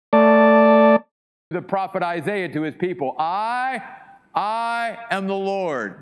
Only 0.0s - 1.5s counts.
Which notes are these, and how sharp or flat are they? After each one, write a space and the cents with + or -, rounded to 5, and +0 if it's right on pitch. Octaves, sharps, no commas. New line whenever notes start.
A3 +15 D5 +0 A5 +0